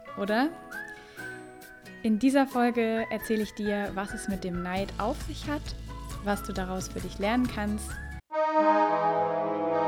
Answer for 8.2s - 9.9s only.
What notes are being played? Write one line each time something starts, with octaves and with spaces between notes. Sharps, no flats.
D#4
G#3
E3
G#2
E3
D#4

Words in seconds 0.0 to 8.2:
oder? In dieser Folge erzähle ich dir, was es mit dem Neid auf sich hat, was du daraus für dich lernen kannst